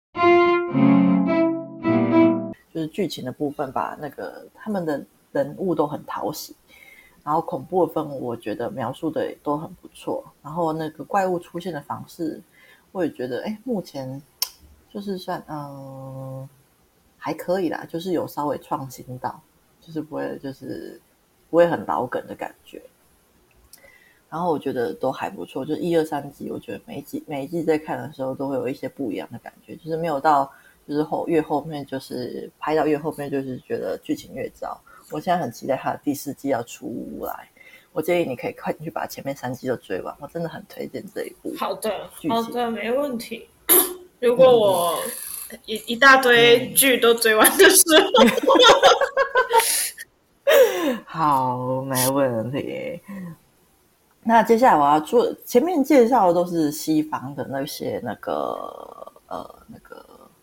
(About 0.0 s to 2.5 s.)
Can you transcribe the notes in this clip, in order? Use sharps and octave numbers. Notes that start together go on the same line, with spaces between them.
F4
C#3 F#3 A3 C4
E4
A#2 G3 B3 E4
E4